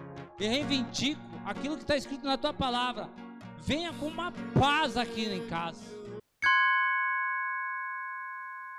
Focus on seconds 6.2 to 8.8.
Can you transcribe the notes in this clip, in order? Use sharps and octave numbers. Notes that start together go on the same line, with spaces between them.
C6 F#6 G#6 C#7